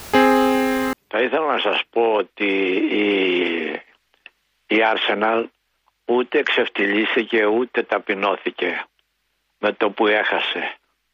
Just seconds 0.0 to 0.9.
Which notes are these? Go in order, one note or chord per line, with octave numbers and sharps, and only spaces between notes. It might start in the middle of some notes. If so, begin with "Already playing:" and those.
C4 G#4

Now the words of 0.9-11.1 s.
Θα ήθελα να σας πω ότι η, η Arsenal ούτε ξεφτυλίστηκε ούτε ταπεινώθηκε με το που έχασε.